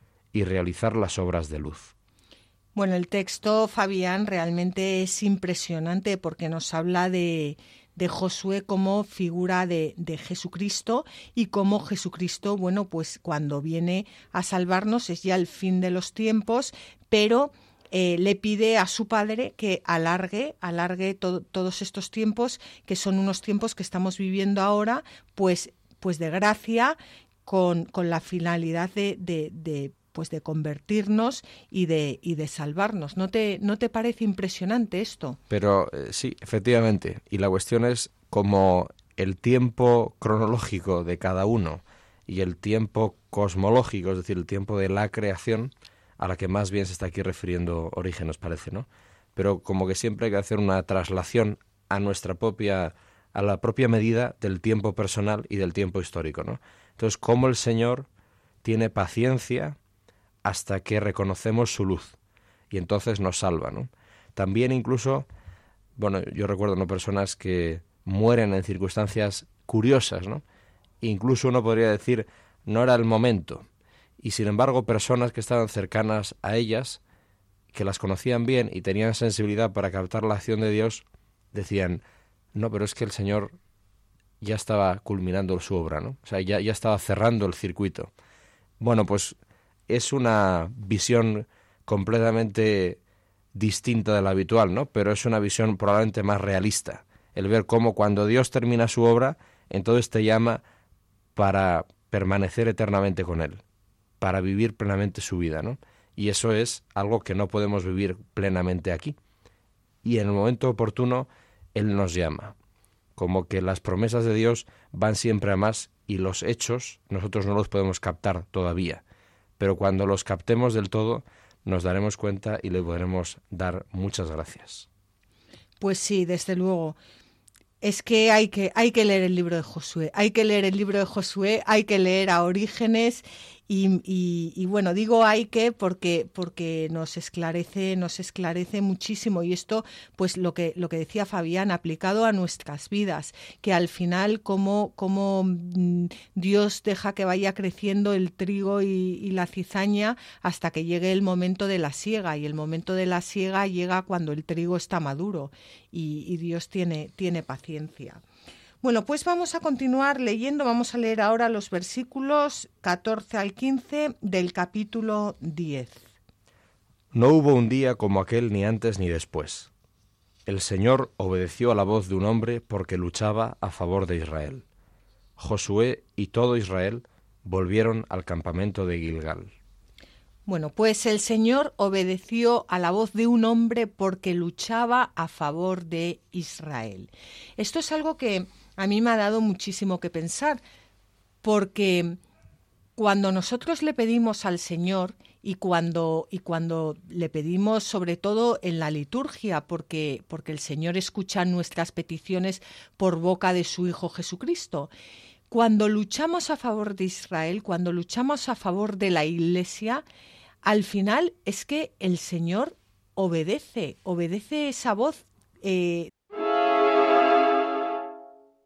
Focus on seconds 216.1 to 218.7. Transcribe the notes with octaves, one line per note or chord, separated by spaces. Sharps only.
C#4 E4 G#4 A4 F5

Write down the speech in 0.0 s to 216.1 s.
y realizar las obras de luz. Bueno, el texto, Fabián, realmente es impresionante porque nos habla de, de Josué como figura de, de, Jesucristo y como Jesucristo, bueno, pues cuando viene a salvarnos es ya el fin de los tiempos, pero eh, le pide a su padre que alargue, alargue todos estos tiempos, que son unos tiempos que estamos viviendo ahora, pues, pues de gracia, con, con la finalidad de, de, pues de convertirnos y de, y de salvarnos. ¿No te, ¿No te parece impresionante esto? Pero eh, sí, efectivamente. Y la cuestión es como el tiempo cronológico de cada uno y el tiempo cosmológico, es decir, el tiempo de la creación, a la que más bien se está aquí refiriendo Orígenes, parece, ¿no? Pero como que siempre hay que hacer una traslación a nuestra propia a la propia medida del tiempo personal y del tiempo histórico, ¿no? Entonces, cómo el Señor tiene paciencia hasta que reconocemos su luz y entonces nos salva, ¿no? También incluso, bueno, yo recuerdo ¿no? personas que mueren en circunstancias curiosas, ¿no? Incluso uno podría decir, no era el momento, y sin embargo personas que estaban cercanas a ellas, que las conocían bien y tenían sensibilidad para captar la acción de Dios, decían, no, pero es que el Señor ya estaba culminando su obra, ¿no? O sea, ya, ya estaba cerrando el circuito. Bueno, pues es una visión completamente distinta de la habitual, ¿no? Pero es una visión probablemente más realista. El ver cómo cuando Dios termina su obra, entonces te llama para permanecer eternamente con Él para vivir plenamente su vida, ¿no? Y eso es algo que no podemos vivir plenamente aquí. Y en el momento oportuno, Él nos llama. Como que las promesas de Dios van siempre a más y los hechos nosotros no los podemos captar todavía. Pero cuando los captemos del todo, nos daremos cuenta y le podremos dar muchas gracias. Pues sí, desde luego es que hay que hay que leer el libro de Josué, hay que leer el libro de Josué, hay que leer a Orígenes y, bueno, digo hay que porque, porque nos esclarece, nos esclarece muchísimo. Y esto, pues lo que, lo que decía Fabián, aplicado a nuestras vidas, que al final como, como mm, Dios deja que vaya creciendo el trigo y, la cizaña hasta que llegue el momento de la siega. Y el momento de la siega llega cuando el trigo está maduro y, y Dios tiene, tiene paciencia. Bueno, pues vamos a continuar leyendo, vamos a leer ahora los versículos 14 al 15 del capítulo 10. No hubo un día como aquel ni antes ni después. El Señor obedeció a la voz de un hombre porque luchaba a favor de Israel. Josué y todo Israel volvieron al campamento de Gilgal. Bueno, pues el Señor obedeció a la voz de un hombre porque luchaba a favor de Israel. Esto es algo que a mí me ha dado muchísimo que pensar, porque cuando nosotros le pedimos al Señor y cuando, y cuando le pedimos sobre todo en la liturgia, porque, porque el Señor escucha nuestras peticiones por boca de su Hijo Jesucristo, cuando luchamos a favor de Israel, cuando luchamos a favor de la Iglesia, al final es que el Señor obedece, obedece esa voz eh,